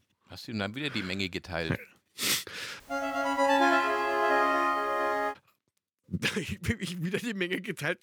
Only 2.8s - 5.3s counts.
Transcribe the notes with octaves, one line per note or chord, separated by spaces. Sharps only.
C#4 F5
E5
C#4 F5
B5
C#4 B5
A5
F4 G#5
E5
G#4
F4
E5
C#4 D#5
F4
G#4
C#4